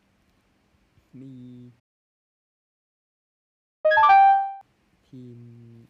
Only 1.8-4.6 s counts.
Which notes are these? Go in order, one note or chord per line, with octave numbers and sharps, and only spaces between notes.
D#5
G#6
A5
D6
G5